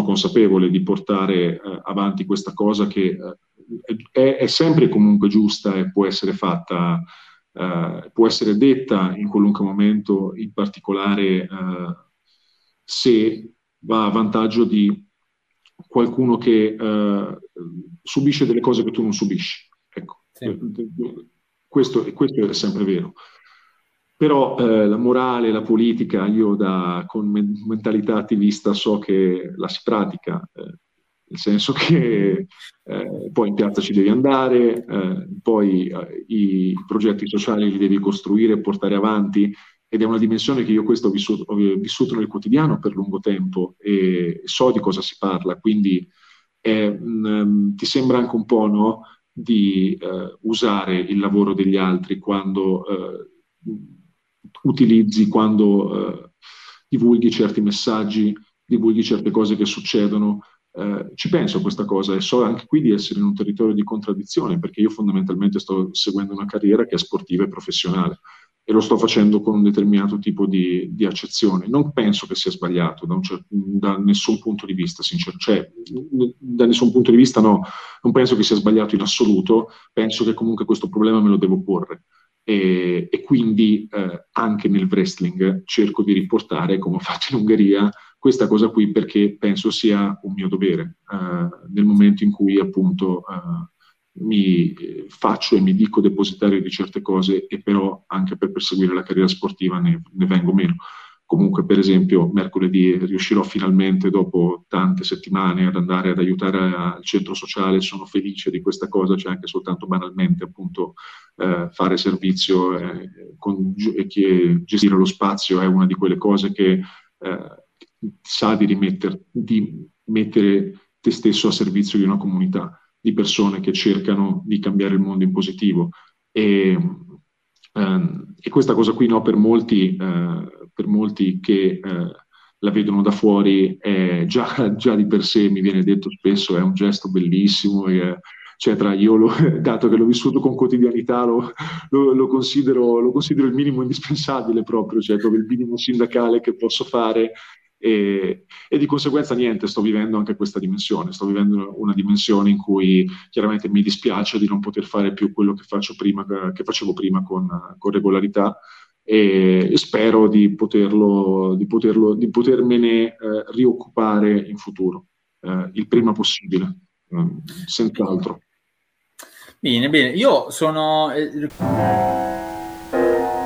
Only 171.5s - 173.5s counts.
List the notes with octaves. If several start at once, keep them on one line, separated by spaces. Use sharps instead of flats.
F#1 F2 A2 G3 A5
E4 C5 F#5 G#5 A#5
C4 F4 A#4 B4 D#5 G#5
F#5 A#5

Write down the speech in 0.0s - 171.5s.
consapevole di portare uh, avanti questa cosa che uh, è, è, sempre comunque giusta e può essere fatta, eh, può essere detta in qualunque momento, in particolare se va a vantaggio di qualcuno che eh, subisce delle cose che tu non subisci. Ecco. Sì. Questo, questo, è sempre vero. Però eh, la morale, la politica, io da, con mentalità attivista so che la si pratica, eh, nel senso che eh, poi in piazza ci devi andare, eh, poi eh, i progetti sociali li devi costruire e portare avanti ed è una dimensione che io questo ho vissuto, ho vissuto nel quotidiano per lungo tempo e so di cosa si parla, quindi è, mh, mm, ti sembra anche un po' no, di eh, usare il lavoro degli altri quando eh, utilizzi, quando eh, divulghi certi messaggi, divulghi certe cose che succedono. Eh, ci penso a questa cosa e so anche qui di essere in un territorio di contraddizione perché io fondamentalmente sto seguendo una carriera che è sportiva e professionale e lo sto facendo con un determinato tipo di, di accezione. Non penso che sia sbagliato da, cer- da nessun punto di vista, sincero. Cioè, da nessun punto di vista no, non penso che sia sbagliato in assoluto, penso che comunque questo problema me lo devo porre. E, e quindi eh, anche nel wrestling cerco di riportare, come ho fatto in Ungheria, questa cosa qui perché penso sia un mio dovere eh, nel momento in cui appunto eh, mi faccio e mi dico depositario di certe cose e però anche per perseguire la carriera sportiva ne, ne vengo meno. Comunque, per esempio, mercoledì riuscirò finalmente, dopo tante settimane, ad andare ad aiutare al centro sociale. Sono felice di questa cosa, cioè anche soltanto banalmente, appunto, eh, fare servizio eh, con, e gestire lo spazio è una di quelle cose che eh, sa di, rimetter, di mettere te stesso a servizio di una comunità di persone che cercano di cambiare il mondo in positivo. E, ehm, e questa cosa qui no, per, molti, eh, per molti che eh, la vedono da fuori è già, già, di per sé, mi viene detto spesso, è un gesto bellissimo. E, eccetera. Io, lo, dato che l'ho vissuto con quotidianità, lo, lo, lo, considero, lo, considero, il minimo indispensabile proprio, cioè proprio il minimo sindacale che posso fare e, e, di conseguenza niente, sto vivendo anche questa dimensione, sto vivendo una dimensione in cui chiaramente mi dispiace di non poter fare più quello che, prima, che facevo prima con, con regolarità e, e spero di, poterlo, di, poterlo, di potermene eh, rioccupare in futuro, eh, il prima possibile, eh, senz'altro. Bene, bene, io sono eh,